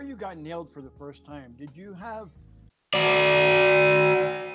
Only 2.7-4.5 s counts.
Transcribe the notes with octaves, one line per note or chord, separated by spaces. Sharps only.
F#4 D5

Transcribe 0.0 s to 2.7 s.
you got nailed for the first time, did you have